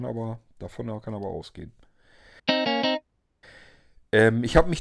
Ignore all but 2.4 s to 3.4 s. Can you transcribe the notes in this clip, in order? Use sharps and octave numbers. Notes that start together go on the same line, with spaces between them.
C4 D#4
A#3 C#4
C4 D#4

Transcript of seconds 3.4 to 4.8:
Ähm, ich habe mich